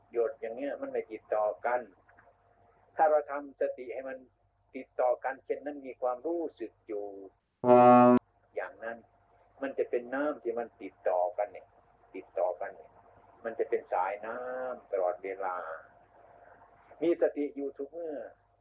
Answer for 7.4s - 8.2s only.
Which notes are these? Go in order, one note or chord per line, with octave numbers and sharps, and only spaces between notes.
B2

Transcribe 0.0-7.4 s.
หยดอย่างเนี้ย มันไม่ติดต่อกันถ้าเราทำสติให้มันติดต่อกันเช่นนั้นมีความรู้สึกอยู่